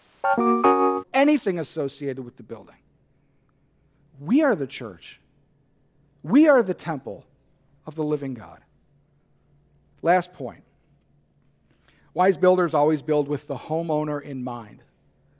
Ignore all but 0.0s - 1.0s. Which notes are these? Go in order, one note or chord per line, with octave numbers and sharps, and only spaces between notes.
C#5 G5 A5 C#6 F6
A#3 F#4 D6
C#4 F#4 A#4 G#5 C#6 D#6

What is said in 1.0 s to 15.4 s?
anything associated with the building. We are the church. We are the temple of the living God. Last point. Wise builders always build with the homeowner in mind.